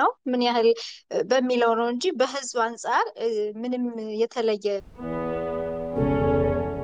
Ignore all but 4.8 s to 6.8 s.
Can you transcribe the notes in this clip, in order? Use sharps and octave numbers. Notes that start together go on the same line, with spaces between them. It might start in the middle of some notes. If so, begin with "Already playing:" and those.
E2 B3
F1 C#2 B2 C#4 A4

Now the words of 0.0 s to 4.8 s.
ነው ምን ያህል በሚለው ነው እንጂ በህዝብ አንጻር ምንም የተለየ